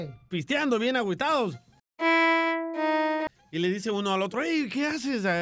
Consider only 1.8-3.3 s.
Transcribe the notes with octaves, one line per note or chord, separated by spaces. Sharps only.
E4
D#4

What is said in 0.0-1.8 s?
Pisteando, bien agüitados.